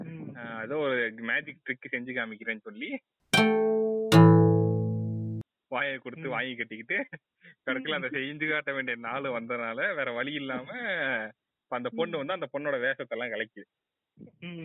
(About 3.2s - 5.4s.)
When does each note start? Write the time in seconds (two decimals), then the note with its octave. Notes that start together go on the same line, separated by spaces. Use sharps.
3.33 A3 G5
4.12 A2 E3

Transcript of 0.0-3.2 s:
ஏதோ ஒரு மேஜிக் ட்ரிக் செஞ்சு காமிக்கிறேன்னு சொல்லி